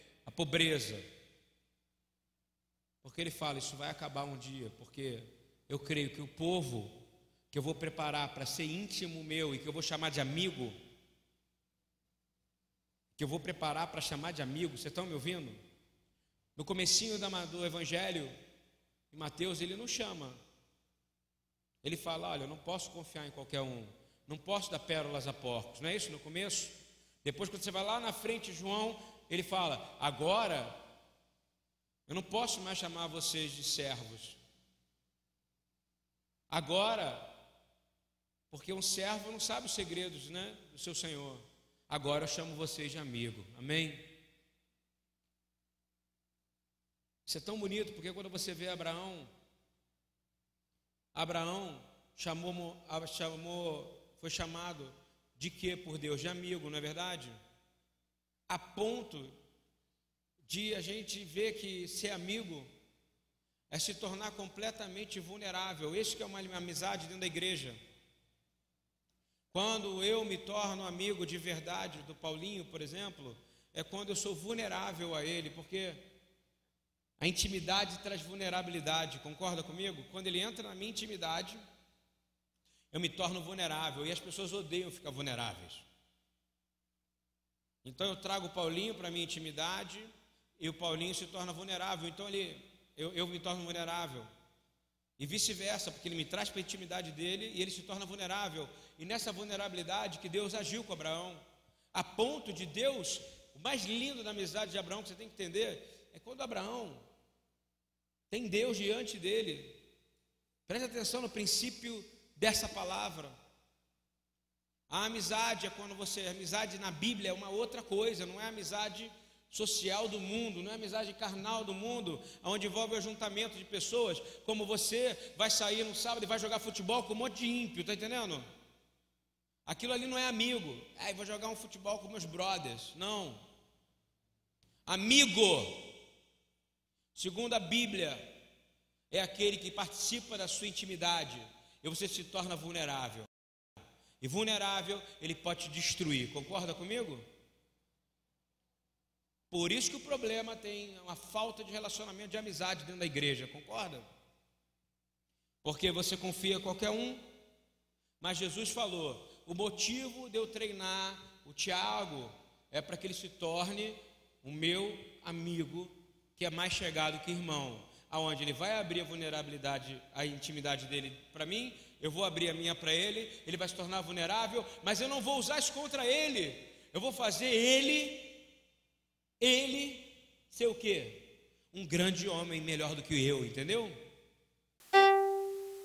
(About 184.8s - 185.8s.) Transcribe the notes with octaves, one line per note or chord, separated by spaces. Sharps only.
G4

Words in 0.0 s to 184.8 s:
A pobreza. Porque ele fala, isso vai acabar um dia, porque eu creio que o povo que eu vou preparar para ser íntimo meu e que eu vou chamar de amigo, que eu vou preparar para chamar de amigo, vocês estão me ouvindo? No comecinho do Evangelho, em Mateus, ele não chama. Ele fala, olha, eu não posso confiar em qualquer um, não posso dar pérolas a porcos, não é isso no começo? Depois, quando você vai lá na frente, João, ele fala, agora eu não posso mais chamar vocês de servos. Agora porque um servo não sabe os segredos né, do seu senhor. Agora eu chamo vocês de amigo. Amém? Isso é tão bonito, porque quando você vê Abraão, Abraão chamou, chamou, foi chamado de quê por Deus? De amigo, não é verdade? A ponto de a gente ver que ser amigo é se tornar completamente vulnerável. Isso que é uma amizade dentro da igreja. Quando eu me torno amigo de verdade do Paulinho, por exemplo, é quando eu sou vulnerável a ele, porque a intimidade traz vulnerabilidade, concorda comigo? Quando ele entra na minha intimidade, eu me torno vulnerável e as pessoas odeiam ficar vulneráveis. Então eu trago o Paulinho para a minha intimidade e o Paulinho se torna vulnerável. Então ele, eu, eu me torno vulnerável. E vice-versa, porque ele me traz para a intimidade dele e ele se torna vulnerável. E nessa vulnerabilidade que Deus agiu com Abraão, a ponto de Deus, o mais lindo da amizade de Abraão que você tem que entender, é quando Abraão tem Deus diante dele. Preste atenção no princípio dessa palavra. A amizade é quando você, a amizade na Bíblia é uma outra coisa, não é amizade social do mundo, não é amizade carnal do mundo, onde envolve o ajuntamento de pessoas, como você vai sair no sábado e vai jogar futebol com um monte de ímpio, tá entendendo? Aquilo ali não é amigo. É, vou jogar um futebol com meus brothers. Não. Amigo, segundo a Bíblia, é aquele que participa da sua intimidade e você se torna vulnerável. E vulnerável, ele pode te destruir. Concorda comigo? Por isso que o problema tem uma falta de relacionamento de amizade dentro da igreja, concorda? Porque você confia em qualquer um, mas Jesus falou: o motivo de eu treinar o Tiago é para que ele se torne o meu amigo, que é mais chegado que irmão, aonde ele vai abrir a vulnerabilidade, a intimidade dele para mim, eu vou abrir a minha para ele, ele vai se tornar vulnerável, mas eu não vou usar isso contra ele, eu vou fazer ele ele ser o quê? Um grande homem melhor do que eu, entendeu?